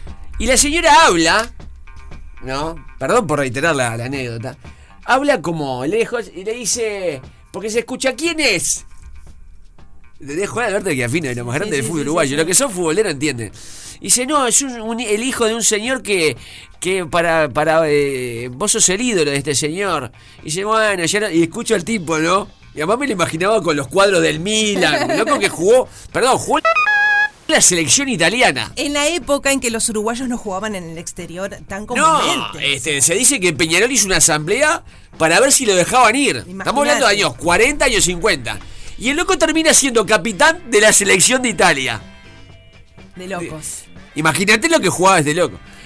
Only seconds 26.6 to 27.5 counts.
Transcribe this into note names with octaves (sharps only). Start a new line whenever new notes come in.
E5
D#6
G#5